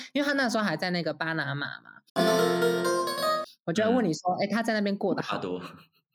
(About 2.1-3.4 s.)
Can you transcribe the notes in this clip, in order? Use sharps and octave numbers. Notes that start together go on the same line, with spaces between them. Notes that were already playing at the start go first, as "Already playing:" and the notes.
C3 F3 A3
A4
A#4
A#4
C5
C#5
C#5
D#5